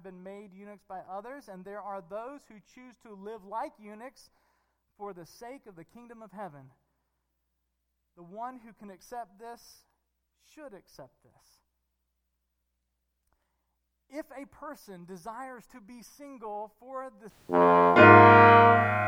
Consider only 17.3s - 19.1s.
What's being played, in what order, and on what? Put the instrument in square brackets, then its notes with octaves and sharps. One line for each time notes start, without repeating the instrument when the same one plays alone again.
[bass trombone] F2
[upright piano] G#2 F4 [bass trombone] A#3